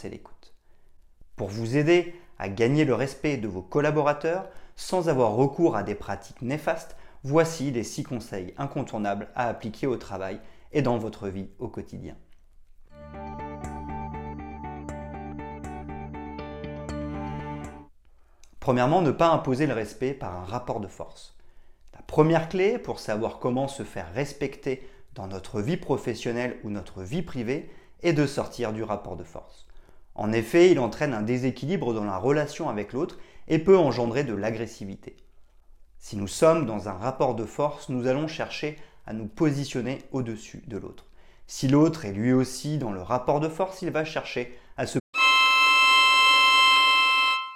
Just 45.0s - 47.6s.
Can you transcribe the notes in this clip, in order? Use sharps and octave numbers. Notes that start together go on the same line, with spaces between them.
C6 E6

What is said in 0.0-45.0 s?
et l'écoute. Pour vous aider à gagner le respect de vos collaborateurs sans avoir recours à des pratiques néfastes, voici les 6 conseils incontournables à appliquer au travail et dans votre vie au quotidien. Premièrement, ne pas imposer le respect par un rapport de force. La première clé pour savoir comment se faire respecter dans notre vie professionnelle ou notre vie privée est de sortir du rapport de force. En effet, il entraîne un déséquilibre dans la relation avec l'autre et peut engendrer de l'agressivité. Si nous sommes dans un rapport de force, nous allons chercher à nous positionner au-dessus de l'autre. Si l'autre est lui aussi dans le rapport de force, il va chercher à se